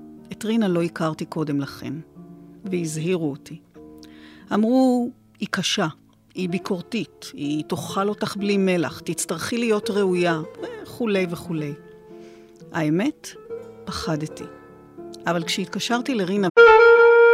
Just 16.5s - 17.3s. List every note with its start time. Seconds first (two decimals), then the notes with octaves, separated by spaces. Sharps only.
16.57 A#4
16.67 A4
16.78 A#4
16.97 A#4